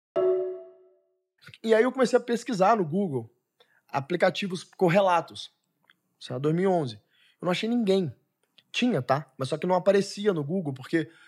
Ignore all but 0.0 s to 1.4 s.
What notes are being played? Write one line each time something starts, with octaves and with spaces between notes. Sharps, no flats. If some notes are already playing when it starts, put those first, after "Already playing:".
F#4 D5 E5